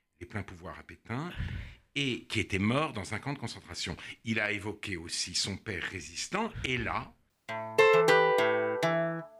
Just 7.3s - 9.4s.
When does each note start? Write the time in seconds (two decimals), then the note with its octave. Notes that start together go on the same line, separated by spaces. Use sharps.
7.49 A2
7.78 A4 C5
7.93 E3
8.08 G4 B4
8.38 A2
8.83 E3